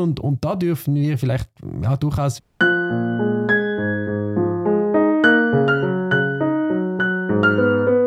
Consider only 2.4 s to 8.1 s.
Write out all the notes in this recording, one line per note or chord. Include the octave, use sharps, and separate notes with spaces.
F3 F#6
A#2
G#3
G#3 G#6
G#2
G#2
F3
G#3
D#4
A#3 F#6
C#3
F6
F#3
C#3 F#6
D#4
F#3
F#3 F#6
G#2
F6
B3
B3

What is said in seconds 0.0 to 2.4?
und, und da dürfen wir vielleicht ja, durchaus